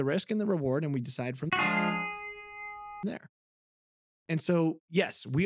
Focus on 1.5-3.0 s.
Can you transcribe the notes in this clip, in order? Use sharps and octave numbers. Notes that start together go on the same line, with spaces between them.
F#4
F3 G#3 D4 F4 G#4